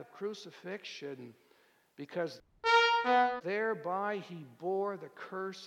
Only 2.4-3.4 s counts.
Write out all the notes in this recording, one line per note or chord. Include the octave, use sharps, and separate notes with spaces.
A#4
B3